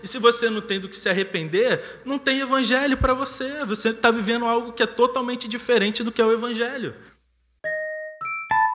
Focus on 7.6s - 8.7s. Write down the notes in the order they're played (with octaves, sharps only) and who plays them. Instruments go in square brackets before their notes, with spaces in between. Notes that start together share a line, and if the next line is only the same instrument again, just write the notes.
[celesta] D#5 A#6
E6 D7
[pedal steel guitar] A5 [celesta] B5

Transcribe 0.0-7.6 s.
E se você não tem do que se arrepender, não tem evangelho para você. Você está vivendo algo que é totalmente diferente do que é o evangelho.